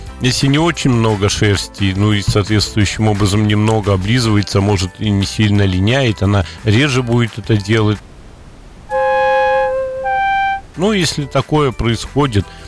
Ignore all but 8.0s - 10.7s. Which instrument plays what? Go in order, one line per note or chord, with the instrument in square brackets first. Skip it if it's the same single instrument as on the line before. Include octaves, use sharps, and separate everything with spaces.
[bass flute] C5 [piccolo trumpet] G#5
[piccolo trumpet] G5